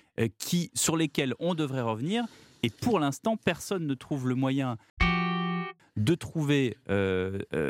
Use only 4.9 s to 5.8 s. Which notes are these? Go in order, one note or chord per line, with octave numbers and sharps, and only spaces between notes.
F3 F#4 G4